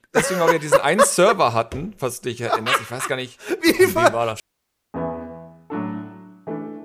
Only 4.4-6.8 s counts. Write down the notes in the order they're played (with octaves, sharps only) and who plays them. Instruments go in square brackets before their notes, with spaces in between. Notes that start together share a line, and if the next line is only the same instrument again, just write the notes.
[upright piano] E2 E3 B3 E4
A2 F#3 D4 A4
E3 A3 D4